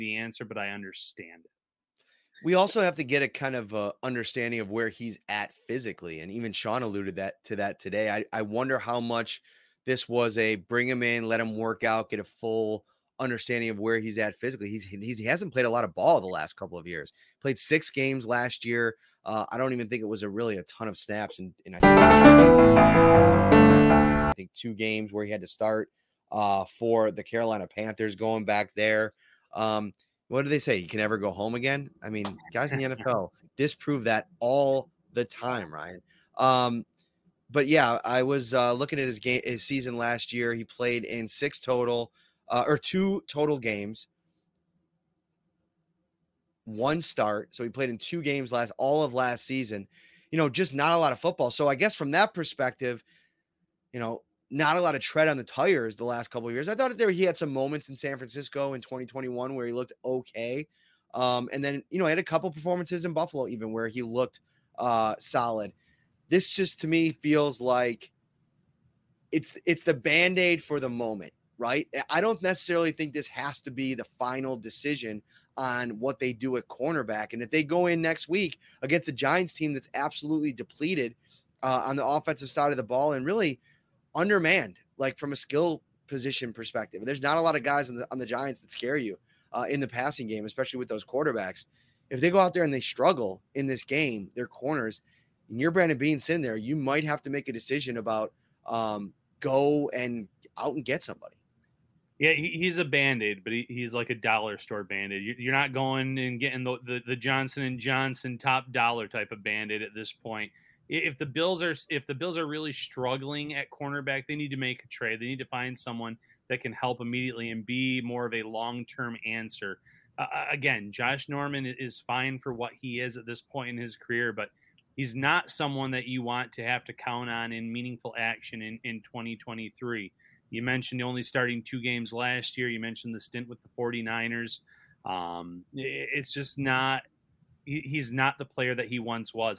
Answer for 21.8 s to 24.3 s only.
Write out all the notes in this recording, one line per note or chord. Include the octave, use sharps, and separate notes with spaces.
D3 G3 G4
D2 A3 A4
A3 A4
D2 D3 D4
E3 B3
A2
A1
E3
G1
G1
D3 A3
D3
D2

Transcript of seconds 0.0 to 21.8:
the answer, but I understand it. We also have to get a kind of uh, understanding of where he's at physically, and even Sean alluded that to that today. I, I wonder how much this was a bring him in, let him work out, get a full understanding of where he's at physically. He's, he's he hasn't played a lot of ball the last couple of years. Played six games last year. Uh, I don't even think it was a really a ton of snaps in I